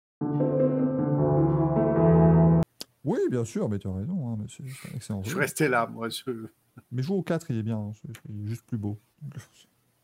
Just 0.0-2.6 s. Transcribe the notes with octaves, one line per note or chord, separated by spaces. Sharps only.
D3
C4
C4
C4
D3
D2
E3
E4
A3
E2
E2
E2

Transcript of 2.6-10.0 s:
Oui, bien sûr, mais tu as raison, hein, mais c'est c'est un excellent Je jeu. resté là, moi. je- Mais joue au 4, il est bien, hein, c'est il est juste plus beau.